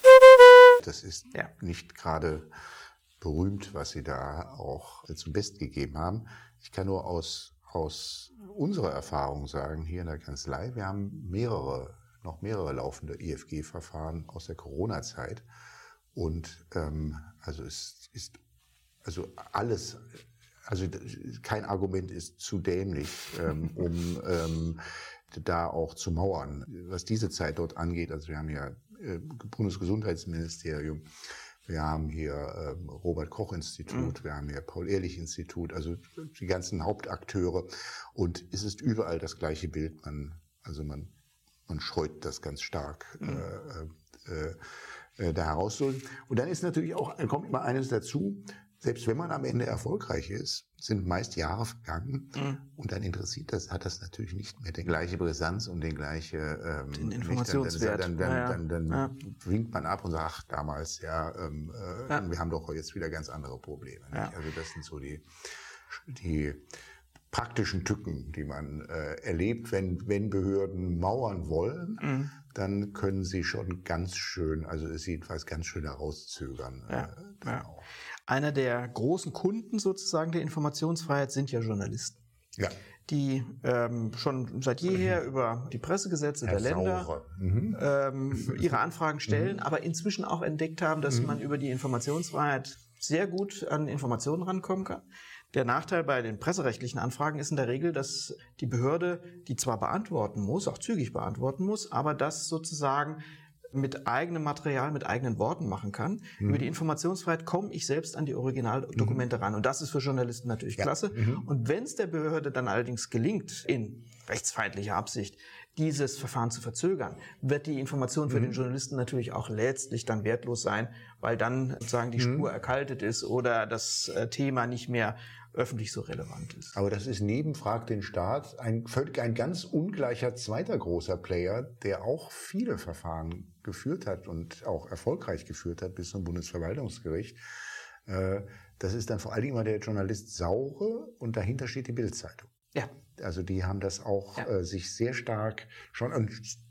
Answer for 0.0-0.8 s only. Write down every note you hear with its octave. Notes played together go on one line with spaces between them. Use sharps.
C5
C5
B4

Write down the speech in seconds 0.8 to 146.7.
Das ist ja. nicht gerade berühmt, was Sie da auch zum Best gegeben haben. Ich kann nur aus, aus unserer Erfahrung sagen, hier in der Kanzlei, wir haben mehrere, noch mehrere laufende IFG-Verfahren aus der Corona-Zeit. Und ähm, also es ist also alles, also kein Argument ist zu dämlich, ähm, um ähm, da auch zu mauern. Was diese Zeit dort angeht, also wir haben ja äh, Bundesgesundheitsministerium, wir haben hier ähm, Robert Koch Institut, mhm. wir haben hier Paul Ehrlich Institut, also die ganzen Hauptakteure. Und es ist überall das gleiche Bild. Man, also man, man scheut das ganz stark mhm. äh, äh, äh, da herauszuholen. Und dann ist natürlich auch, kommt immer eines dazu, selbst wenn man am Ende erfolgreich ist, sind meist Jahre vergangen mhm. und dann interessiert das, hat das natürlich nicht mehr die gleiche Brisanz und den gleiche ähm, den Informationswert. Dann, dann, ja, dann, dann, dann ja. winkt man ab und sagt, ach, damals, ja, ähm, äh, ja. wir haben doch jetzt wieder ganz andere Probleme. Ja. Also das sind so die, die praktischen Tücken, die man äh, erlebt, wenn, wenn Behörden mauern wollen, mhm. dann können sie schon ganz schön, also es jedenfalls ganz schön herauszögern. Ja, äh, genau. ja. Einer der großen Kunden sozusagen der Informationsfreiheit sind ja Journalisten. Ja. Die ähm, schon seit jeher mhm. über die Pressegesetze Herr der Länder mhm. ähm, ihre Anfragen stellen, mhm. aber inzwischen auch entdeckt haben, dass mhm. man über die Informationsfreiheit sehr gut an Informationen rankommen kann. Der Nachteil bei den presserechtlichen Anfragen ist in der Regel, dass die Behörde die zwar beantworten muss, auch zügig beantworten muss, aber das sozusagen mit eigenem Material, mit eigenen Worten machen kann. Mhm. Über die Informationsfreiheit komme ich selbst an die Originaldokumente mhm. ran. Und das ist für Journalisten natürlich ja. klasse. Mhm. Und wenn es der Behörde dann allerdings gelingt, in rechtsfeindlicher Absicht, dieses Verfahren zu verzögern, wird die Information für den mhm. Journalisten natürlich auch letztlich dann wertlos sein, weil dann sozusagen die mhm. Spur erkaltet ist oder das äh, Thema nicht mehr öffentlich so relevant ist. Aber das ist neben Frag den Staat ein, völlig ein ganz ungleicher zweiter großer Player, der auch viele Verfahren geführt hat und auch erfolgreich geführt hat bis zum Bundesverwaltungsgericht. Äh, das ist dann vor allen Dingen immer der Journalist Saure und dahinter steht die Bildzeitung. Ja. Also die haben das auch ja. äh, sich sehr stark schon,